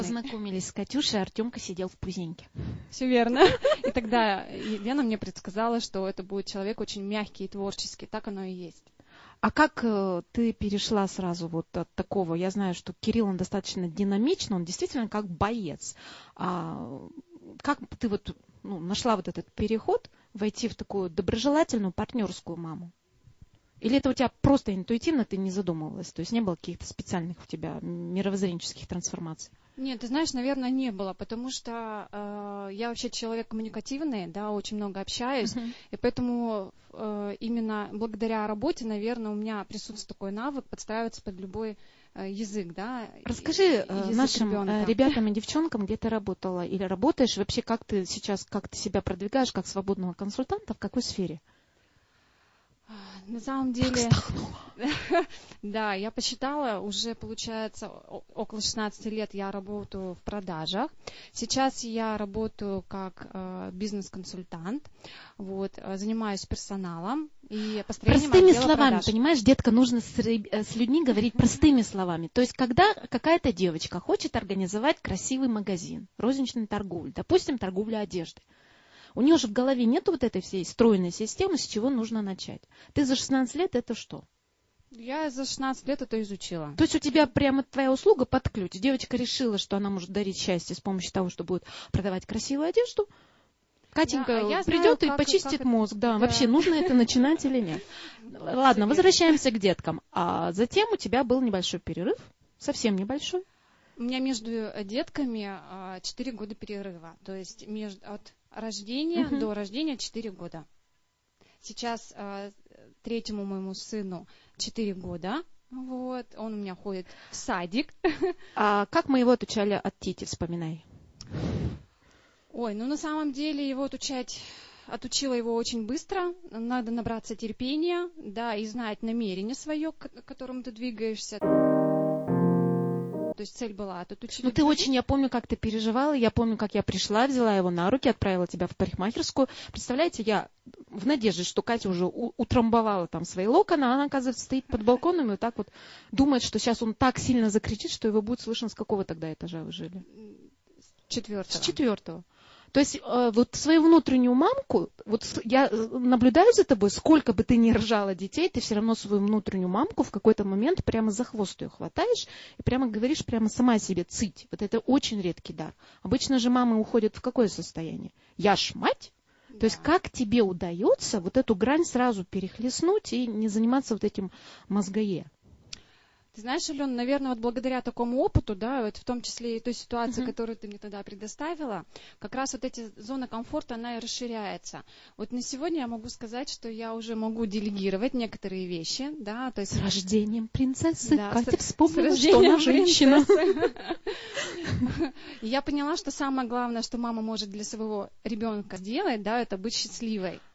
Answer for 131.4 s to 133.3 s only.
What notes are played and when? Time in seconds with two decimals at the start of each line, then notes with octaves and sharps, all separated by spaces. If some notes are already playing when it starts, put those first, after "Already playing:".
131.41 D#3 G3 C4 D#4
132.27 C3 F3 A#3
133.12 G3 A#3 D#4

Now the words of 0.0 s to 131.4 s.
познакомились с Катюшей, Артемка сидел в пузеньке. Все верно. И тогда Елена мне предсказала, что это будет человек очень мягкий и творческий. Так оно и есть. А как э, ты перешла сразу вот от такого? Я знаю, что Кирилл, он достаточно динамичный, он действительно как боец. А как ты вот ну, нашла вот этот переход, войти в такую доброжелательную партнерскую маму? Или это у тебя просто интуитивно, ты не задумывалась? То есть не было каких-то специальных у тебя мировоззренческих трансформаций? Нет, ты знаешь, наверное, не было, потому что э, я вообще человек коммуникативный, да, очень много общаюсь, и поэтому э, именно благодаря работе, наверное, у меня присутствует такой навык подстраиваться под любой э, язык, да. Расскажи э, нашим ребенка. э, ребятам и девчонкам, где ты работала или работаешь, вообще как ты сейчас, как ты себя продвигаешь как свободного консультанта, в какой сфере? На самом деле, да, я посчитала, уже получается около 16 лет я работаю в продажах. Сейчас я работаю как э, бизнес-консультант, вот, э, занимаюсь персоналом и построением Простыми словами, продаж. понимаешь, детка, нужно с, э, с людьми говорить простыми словами. То есть, когда какая-то девочка хочет организовать красивый магазин, розничной торговли, допустим, торговля одежды, у нее же в голове нет вот этой всей стройной системы, с чего нужно начать. Ты за 16 лет это что? Я за 16 лет это изучила. То есть у тебя прямо твоя услуга под ключ. Девочка решила, что она может дарить счастье с помощью того, что будет продавать красивую одежду. Катенька Да, а знаю, придет и как- почистит как мозг. Да, да. вообще нужно это начинать или нет. Ладно, возвращаемся к деткам. А затем у тебя был небольшой перерыв, совсем небольшой. У меня между детками 4 года перерыва. То есть между, от рождения Мгм. до рождения 4 года. Сейчас э, третьему моему сыну 4 года. Вот, он у меня ходит в садик. А как мы его отучали от Тити, вспоминай. Ой, ну на самом деле его отучать отучила его очень быстро. Надо набраться терпения, да, и знать намерение свое, к которому ты двигаешься.